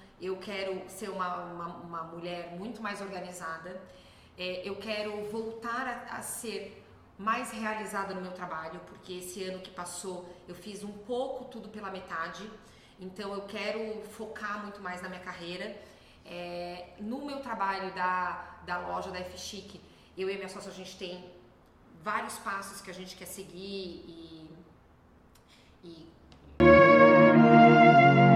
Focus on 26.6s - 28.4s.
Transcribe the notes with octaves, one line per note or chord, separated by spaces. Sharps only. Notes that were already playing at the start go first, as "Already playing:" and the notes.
Already playing: D#2 F4 C#5
D#3 A#3 F4
F5
C#3 F#3 A#3 C#4 F4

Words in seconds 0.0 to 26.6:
eu quero ser uma, uma, uma mulher muito mais organizada. É, eu quero voltar a, a ser mais realizada no meu trabalho, porque esse ano que passou eu fiz um pouco tudo pela metade. Então, eu quero focar muito mais na minha carreira. É, no meu trabalho da, da loja da F-Chic, eu e minha sócia, a gente tem vários passos que a gente quer seguir e, e,